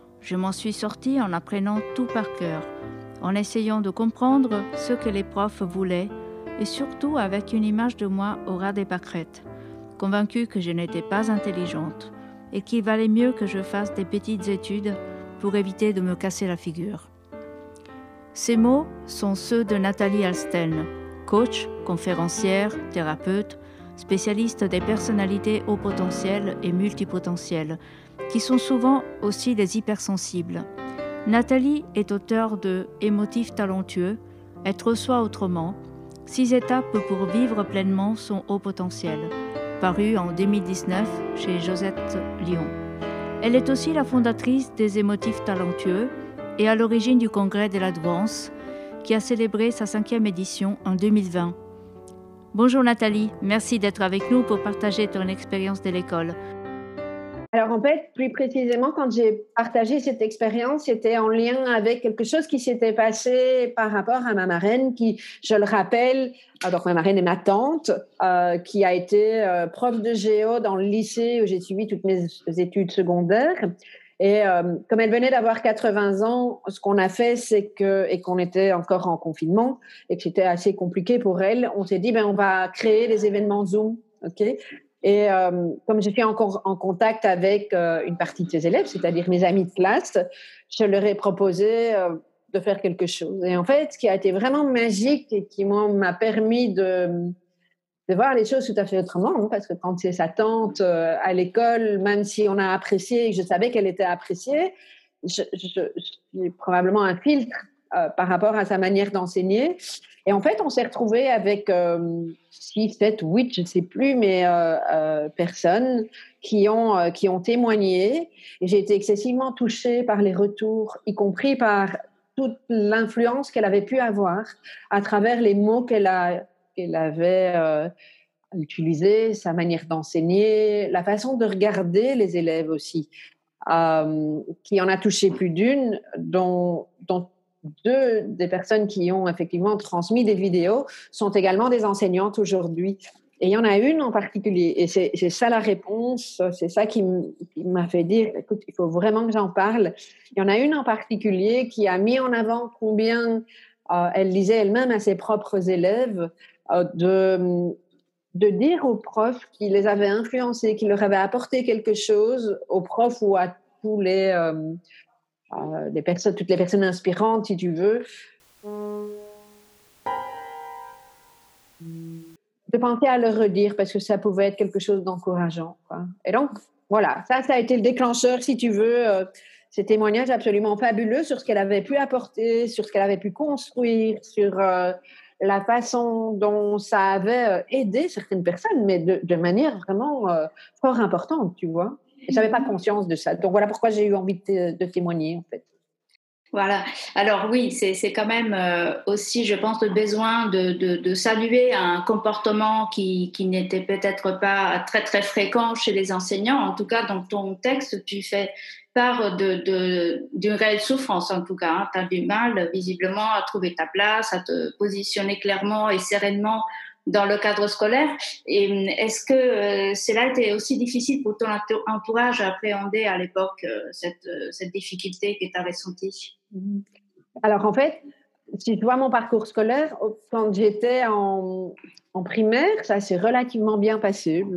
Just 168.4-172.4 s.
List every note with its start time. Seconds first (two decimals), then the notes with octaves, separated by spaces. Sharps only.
168.64 G#3
170.06 A#4 C5 G5 G#5 A#5 B5
171.80 E3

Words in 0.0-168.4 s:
Je m'en suis sortie en apprenant tout par cœur, en essayant de comprendre ce que les profs voulaient et surtout avec une image de moi au ras des pâquerettes, convaincue que je n'étais pas intelligente et qu'il valait mieux que je fasse des petites études pour éviter de me casser la figure. Ces mots sont ceux de Nathalie Alsten, coach, conférencière, thérapeute, spécialiste des personnalités haut potentiel et multipotentielles, qui sont souvent aussi des hypersensibles. Nathalie est auteure de Émotif talentueux, Être soi autrement, six étapes pour vivre pleinement son haut potentiel, paru en 2019 chez Josette Lyon. Elle est aussi la fondatrice des Émotifs talentueux et à l'origine du congrès de l'Advance, qui a célébré sa cinquième édition en 2020. Bonjour Nathalie, merci d'être avec nous pour partager ton expérience de l'école. Alors en fait, plus précisément, quand j'ai partagé cette expérience, c'était en lien avec quelque chose qui s'était passé par rapport à ma marraine, qui, je le rappelle, alors ma marraine est ma tante, euh, qui a été euh, prof de géo dans le lycée où j'ai suivi toutes mes études secondaires. Et euh, comme elle venait d'avoir 80 ans, ce qu'on a fait, c'est que et qu'on était encore en confinement et que c'était assez compliqué pour elle, on s'est dit ben on va créer des événements Zoom, ok? Et euh, comme je suis encore en contact avec euh, une partie de ses élèves, c'est-à-dire mes amis de classe, je leur ai proposé de faire quelque chose. Et en fait, ce qui a été vraiment magique et qui m'a permis de de voir les choses tout à fait autrement, hein, parce que quand c'est sa tante euh, à l'école, même si on a apprécié et je savais qu'elle était appréciée, j'ai probablement un filtre euh, par rapport à sa manière d'enseigner. Et en fait, on s'est retrouvé avec euh, 6, 7, 8, je ne sais plus, mais euh, personnes qui ont, qui ont témoigné. J'ai été excessivement touchée par les retours, y compris par toute l'influence qu'elle avait pu avoir à travers les mots qu'elle a qu'elle avait euh, utilisé, sa manière d'enseigner, la façon de regarder les élèves aussi, euh, qui en a touché plus d'une, dont, dont deux des personnes qui ont effectivement transmis des vidéos sont également des enseignantes aujourd'hui. Et il y en a une en particulier, et c'est ça la réponse, c'est ça qui m'a fait dire, écoute, il faut vraiment que j'en parle. Il y en a une en particulier qui a mis en avant combien euh, elle disait elle-même à ses propres élèves de, de dire aux profs qui les avaient influencés, qui leur avaient apporté quelque chose, aux profs ou à tous les, euh, euh, les personnes, toutes les personnes inspirantes, si tu veux,